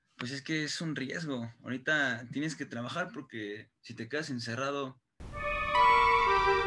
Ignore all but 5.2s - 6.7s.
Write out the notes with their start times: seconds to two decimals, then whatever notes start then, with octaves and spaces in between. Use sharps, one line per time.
5.32 D5 C#6 D#6
5.75 A#4 B5 C#6 D6 E6
6.29 G4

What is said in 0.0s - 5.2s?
pues es que es un riesgo. Ahorita tienes que trabajar porque si te quedas encerrado,